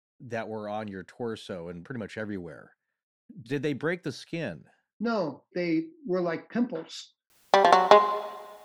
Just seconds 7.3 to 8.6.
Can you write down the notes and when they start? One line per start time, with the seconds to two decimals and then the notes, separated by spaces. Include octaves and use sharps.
7.54 G3
7.65 F3
7.72 F#3
7.91 G#3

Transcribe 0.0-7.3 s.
that were on your torso and pretty much everywhere. Did they break the skin? No, they were like pimples,